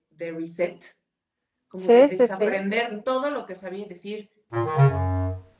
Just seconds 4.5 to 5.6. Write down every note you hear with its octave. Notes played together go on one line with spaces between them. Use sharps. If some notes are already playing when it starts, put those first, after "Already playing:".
A#2
D#3
C#3
F#2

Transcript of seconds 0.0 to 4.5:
de reset, como de desaprender todo lo que sabía decir,